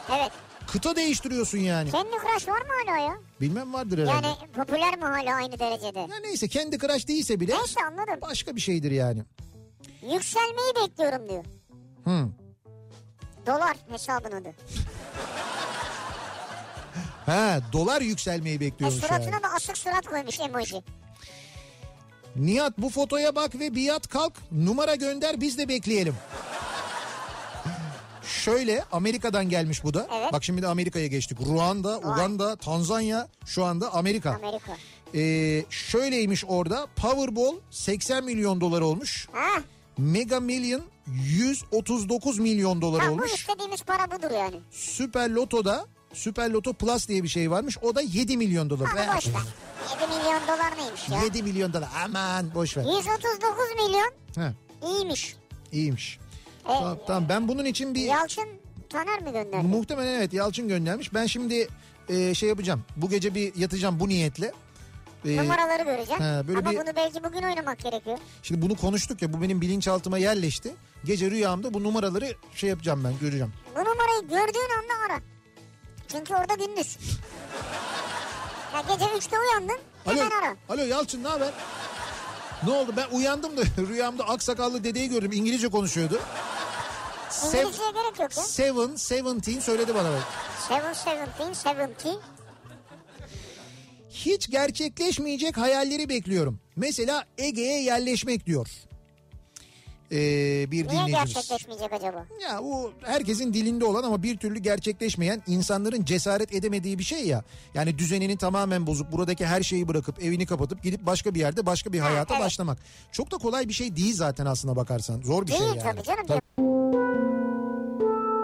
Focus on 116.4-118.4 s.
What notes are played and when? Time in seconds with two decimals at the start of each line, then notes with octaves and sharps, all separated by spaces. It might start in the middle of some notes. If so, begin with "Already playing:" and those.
116.58 C4
116.93 B4
117.14 A#3
118.00 A4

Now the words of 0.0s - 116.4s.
Evet. Kıta değiştiriyorsun yani. Kendi Crush var mı hala ya? Bilmem vardır herhalde. Yani popüler mi hala aynı derecede? Ya neyse kendi crush değilse bile Neyse anladım. başka bir şeydir yani. Yükselmeyi bekliyorum diyor. Hı. Dolar hesabın adı. Ha dolar yükselmeyi E, bekliyormuş yani. suratına da asık surat koymuş emoji. Nihat bu fotoya bak ve biat kalk numara gönder biz de bekleyelim. Şöyle Amerika'dan gelmiş bu da. Evet. Bak şimdi de Amerika'ya geçtik. Ruanda, Uganda, Tanzanya şu anda Amerika. Amerika. Ee, şöyleymiş orada Powerball 80 milyon dolar olmuş. Ha, Mega Million 139 milyon dolar ha bu olmuş. istediğimiz para budur yani. Süper Loto'da Süper Loto Plus diye bir şey varmış. O da 7 milyon dolar. Ha boş ver. 7 milyon dolar neymiş ya? 7 milyon dolar. Aman boş ver. 139 milyon Ha, iyiymiş. iyiymiş. E, Tamam, tamam ben bunun için bir Yalçın Taner mi gönderdi? muhtemelen evet Yalçın göndermiş. Ben şimdi e, şey yapacağım. Bu gece bir yatacağım bu niyetle. E, Numaraları göreceğim. he, böyle Ama bir- bunu belki bugün oynamak gerekiyor. Şimdi bunu konuştuk ya bu benim bilinçaltıma yerleşti. Gece rüyamda bu numaraları şey yapacağım ben göreceğim. Bu numarayı gördüğün anda ara. Çünkü orada gündüz. ya gece 3'te uyandın Alo, hemen ara. alo Yalçın ne haber? Ne oldu ben uyandım da rüyamda aksakallı dedeyi gördüm İngilizce konuşuyordu. Sev, İngilizceye gerek yok ya. seven, seventeen söyledi bana bak. 717, 70. Hiç gerçekleşmeyecek hayalleri bekliyorum. Mesela Ege'ye yerleşmek diyor. Ee, bir Niye dinleyicimiz. gerçekleşmeyecek acaba? Ya bu herkesin dilinde olan ama bir türlü gerçekleşmeyen insanların cesaret edemediği bir şey ya. Yani düzenini tamamen bozup buradaki her şeyi bırakıp evini kapatıp gidip başka bir yerde başka bir hayata evet. başlamak. Çok da kolay bir şey değil zaten aslına bakarsan. Zor bir şey Değil yani. tabii canım Tabii.